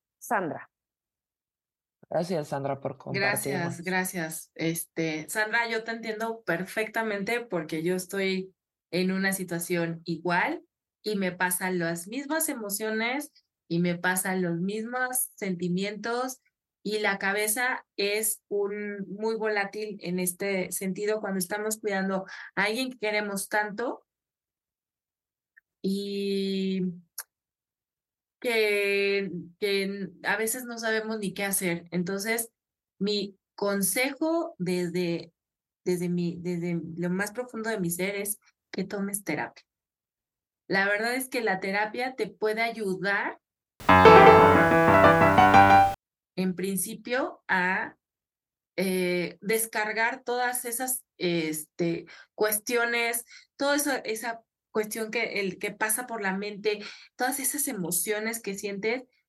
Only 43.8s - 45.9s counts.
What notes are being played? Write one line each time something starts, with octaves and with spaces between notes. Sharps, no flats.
F#2
E3 A4
G4
F#2 A4
G2
E3
E3
G2
E5
E3 D5
G2 E5
G2 F#5
G2 G5
G5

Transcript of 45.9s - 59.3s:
en principio, a eh, descargar todas esas este, cuestiones, toda esa, cuestión que, el, que pasa por la mente, todas esas emociones que sientes